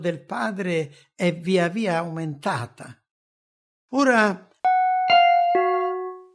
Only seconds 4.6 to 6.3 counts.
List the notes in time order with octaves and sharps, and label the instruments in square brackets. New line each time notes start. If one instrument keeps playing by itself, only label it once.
[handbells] F#5
[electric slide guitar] F5
[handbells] F#4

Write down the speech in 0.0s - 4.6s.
del Padre è via via aumentata. Ora